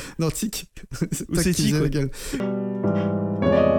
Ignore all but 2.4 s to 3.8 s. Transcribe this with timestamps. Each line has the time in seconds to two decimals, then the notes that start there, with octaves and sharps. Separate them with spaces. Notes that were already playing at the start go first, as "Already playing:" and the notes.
Already playing: B2 G3
2.83 G#2 E3 G3
3.42 E2 C3 F3 G#3 C#5
3.52 D5
3.57 D#5